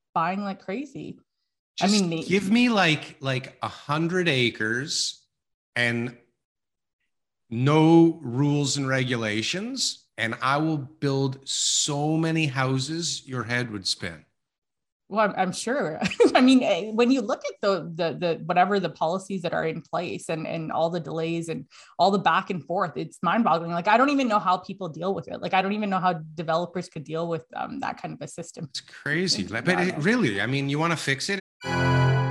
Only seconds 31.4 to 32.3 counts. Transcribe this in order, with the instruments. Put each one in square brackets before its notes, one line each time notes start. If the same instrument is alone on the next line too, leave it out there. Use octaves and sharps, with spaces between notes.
[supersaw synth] F2 C3 G#5 B5 F#6 D7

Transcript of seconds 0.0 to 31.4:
buying like crazy. I mean, the- give me like like a hundred acres and no rules and regulations, and I will build so many houses your head would spin. Well, I'm, sure. I mean, eh, when you look at the, the the whatever the policies that are in place and and all the delays and all the back and forth, it's mind-boggling. Like I don't even know how people deal with it. Like I don't even know how developers could deal with um, that kind of a system. It's crazy. It's Like, But it, really, I mean, you want to fix it?